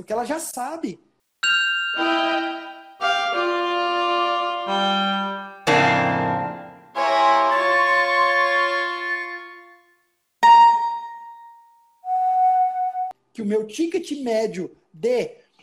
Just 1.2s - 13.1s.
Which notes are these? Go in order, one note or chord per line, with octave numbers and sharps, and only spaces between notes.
F6 G6 F7
E4 D#5 G5
G4 F5
F4 D5
G3 G5
F2 A2 C#3 A#3 C4 D4
A#3 E4 G4 C#5 G#5 A#5 C6
F4 C#5 C#6 A6
A#5
F#5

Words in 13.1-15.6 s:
que o meu ticket médio de